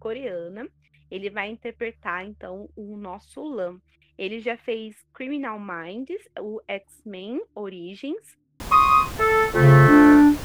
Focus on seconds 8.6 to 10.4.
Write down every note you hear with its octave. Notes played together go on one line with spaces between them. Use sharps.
C6 C#6 D#6
A4
F2 C#3 A3
D4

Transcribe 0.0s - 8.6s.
coreana. Ele vai interpretar, então, o nosso Lam. Ele já fez Criminal Minds, o X-Men Origins,